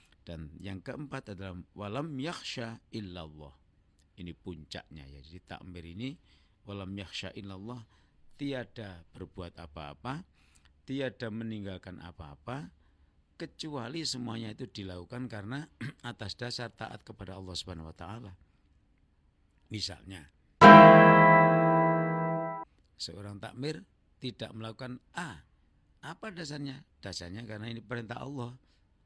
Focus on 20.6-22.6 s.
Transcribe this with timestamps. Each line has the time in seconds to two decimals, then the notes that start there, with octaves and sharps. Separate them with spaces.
20.61 D#3 E3 G#3 A#3 C4 E4 E5 G5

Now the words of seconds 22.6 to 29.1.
seorang takmir tidak melakukan A. Apa dasarnya? Dasarnya karena ini perintah Allah